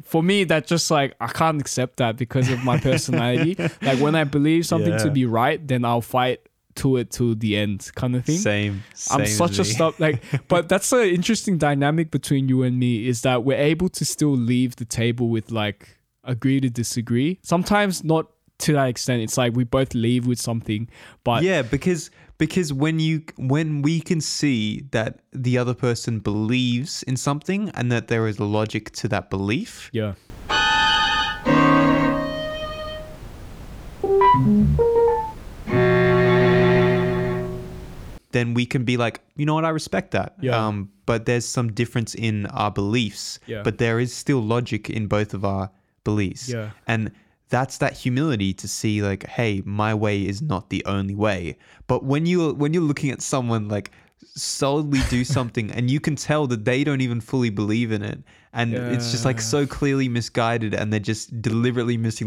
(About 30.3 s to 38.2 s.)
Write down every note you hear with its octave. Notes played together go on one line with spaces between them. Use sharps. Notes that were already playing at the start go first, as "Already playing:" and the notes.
G#5 A5 D#6 F#6 G6
D#3 B3 C#4 D#4 C5 C#5
D#5
G4
B5
C3
G#3
D2
A#4
A#4
A5
B2 F3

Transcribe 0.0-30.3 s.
for me, that just like I can't accept that because of my personality. like when I believe something Yeah. to be right, then I'll fight to it to the end, kind of thing. Same. I'm such a stop like but that's an interesting dynamic between you and me is that we're able to still leave the table with like agree to disagree. Sometimes not to that extent. It's like we both leave with something, but yeah, because because when you when we can see that the other person believes in something and that there is logic to that belief, yeah.